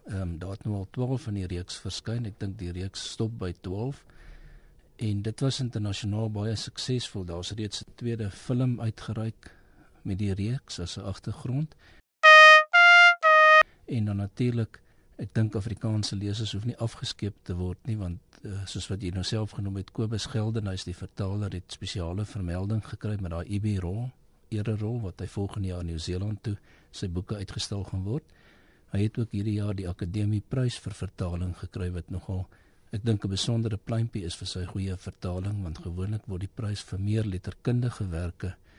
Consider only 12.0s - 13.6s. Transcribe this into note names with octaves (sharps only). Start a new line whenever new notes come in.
D#5
F5
D#5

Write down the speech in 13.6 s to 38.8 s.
en dan natuurlik Ek dink Afrikaanse lesers hoef nie afgeskeep te word nie want uh, soos wat jy nou self genoem het Kobus Geldenhuys die vertaler het spesiale vermelding gekry met daai IB rol, ere rol wat hy volgende jaar in Nieu-Seeland toe sy boeke uitgestel gaan word. Hy het ook hierdie jaar die Akademie Prys vir vertaling gekry wat nogal ek dink 'n besondere pleintjie is vir sy goeie vertaling want gewoonlik word die prys vir meer letterkundige werke